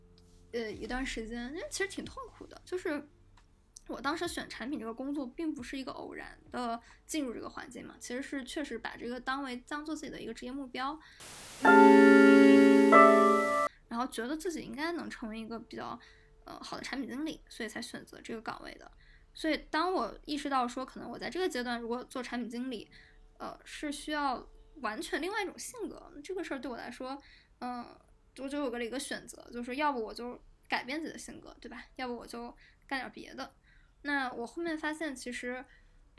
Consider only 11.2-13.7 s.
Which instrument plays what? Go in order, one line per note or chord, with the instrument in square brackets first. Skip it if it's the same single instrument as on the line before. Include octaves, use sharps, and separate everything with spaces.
[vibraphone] A3 G4 G#4 [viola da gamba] C#4 [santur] F5 A5
[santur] D5 E5